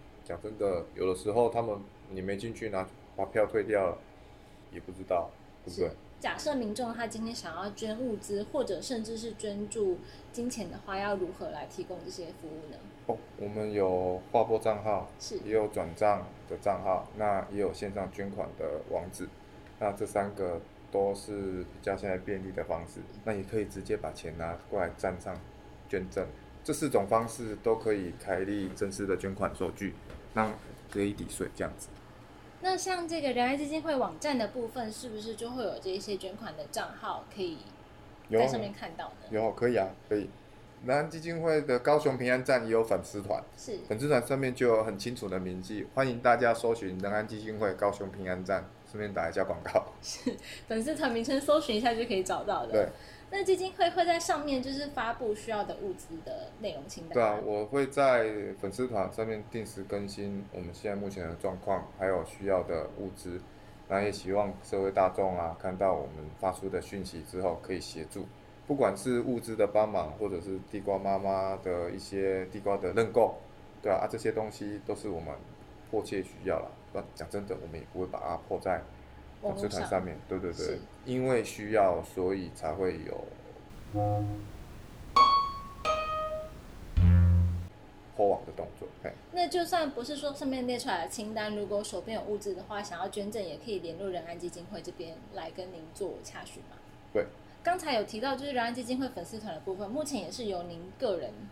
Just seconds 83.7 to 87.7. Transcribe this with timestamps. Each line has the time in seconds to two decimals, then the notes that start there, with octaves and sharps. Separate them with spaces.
83.92 G#2
85.16 C#6
85.85 D#5
86.97 F2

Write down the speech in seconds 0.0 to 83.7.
讲真的，有的时候他们你没进去拿把票退掉了，也不知道，对不对？假设民众他今天想要捐物资，或者甚至是捐助金钱的话，要如何来提供这些服务呢？哦，我们有划拨账号，是也有转账的账号，那也有线上捐款的网址，那这三个都是比较现在便利的方式。那也可以直接把钱拿过来站上捐赠，这四种方式都可以开立正式的捐款收据，让可以抵税这样子。那像这个仁爱基金会网站的部分，是不是就会有这一些捐款的账号可以在上面看到呢？有，可以啊，可以。仁安基金会的高雄平安站也有粉丝团，是粉丝团上面就有很清楚的铭记，欢迎大家搜寻仁安基金会高雄平安站，顺便打一下广告。是粉丝团名称搜寻一下就可以找到的。对。那基金会会在上面就是发布需要的物资的内容清单。对啊，我会在粉丝团上面定时更新我们现在目前的状况，还有需要的物资。那也希望社会大众啊，看到我们发出的讯息之后，可以协助，不管是物资的帮忙，或者是地瓜妈妈的一些地瓜的认购，对啊，啊这些东西都是我们迫切需要了。那讲真的，我们也不会把它破在。粉丝团上面对对对，因为需要，所以才会有